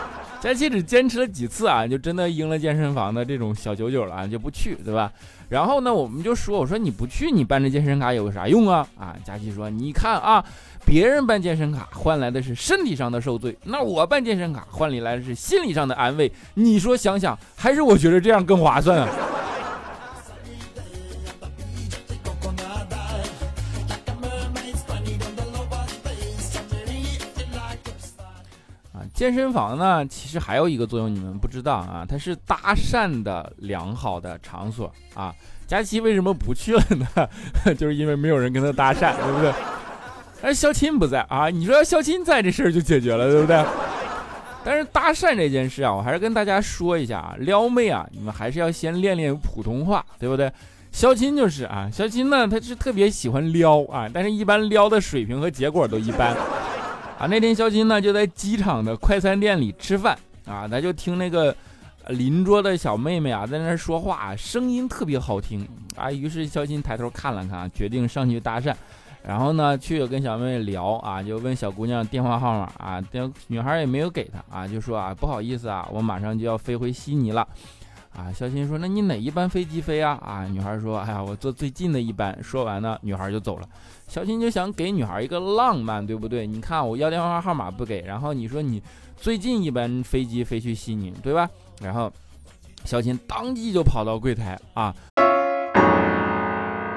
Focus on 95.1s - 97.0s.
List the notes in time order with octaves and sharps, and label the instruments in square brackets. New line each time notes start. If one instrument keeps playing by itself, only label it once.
[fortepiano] C#4 F4 C#5 E5
A#1 F2 G#2 F#3 C#4 A#5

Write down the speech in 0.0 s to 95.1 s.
佳琪只坚持了几次啊，就真的应了健身房的这种小九九了，啊就不去，对吧？然后呢，我们就说，我说你不去，你办这健身卡有啥用啊？啊，佳琪说，你看啊，别人办健身卡换来的是身体上的受罪，那我办健身卡换来的是心理上的安慰。你说想想，还是我觉得这样更划算啊。健身房呢，其实还有一个作用，你们不知道啊，它是搭讪的良好的场所啊。佳琪为什么不去了呢？就是因为没有人跟他搭讪，对不对？但是肖钦不在啊，你说肖钦在，这事儿就解决了，对不对？但是搭讪这件事啊，我还是跟大家说一下啊，撩妹啊，你们还是要先练练普通话，对不对？肖钦就是啊，肖钦呢，他是特别喜欢撩啊，但是一般撩的水平和结果都一般。啊，那天肖钦呢就在机场的快餐店里吃饭啊，他就听那个邻桌的小妹妹啊在那说话，声音特别好听啊。于是肖钦抬头看了看，决定上去搭讪，然后呢去跟小妹妹聊啊，就问小姑娘电话号码啊，女孩也没有给他啊，就说啊不好意思啊，我马上就要飞回悉尼了。啊，肖钦说：“那你哪一班飞机飞啊？”啊，女孩说：“哎呀，我坐最近的一班。”说完呢，女孩就走了。肖钦就想给女孩一个浪漫，对不对？你看我要电话号码不给，然后你说你最近一班飞机飞去西宁，对吧？然后肖钦当即就跑到柜台啊，